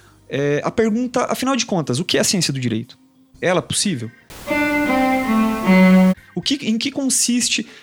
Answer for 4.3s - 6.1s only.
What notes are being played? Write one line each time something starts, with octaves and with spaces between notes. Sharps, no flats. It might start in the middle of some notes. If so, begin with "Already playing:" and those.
D4
C4
A3
F#3